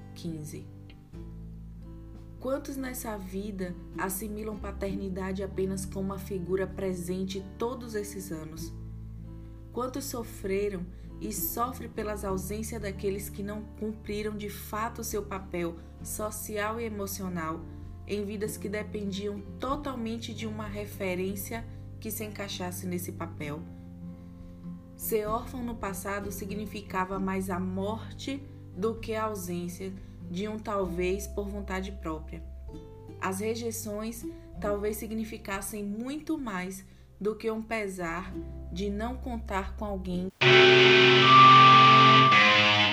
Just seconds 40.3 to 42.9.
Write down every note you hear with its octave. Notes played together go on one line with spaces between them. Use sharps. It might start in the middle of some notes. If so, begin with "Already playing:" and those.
C3 A3 F#4
D6
G#2